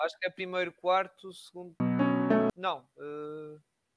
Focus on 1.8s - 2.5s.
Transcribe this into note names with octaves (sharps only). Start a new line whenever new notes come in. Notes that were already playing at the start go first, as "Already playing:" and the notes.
Already playing: B2 F#3
C#4
A3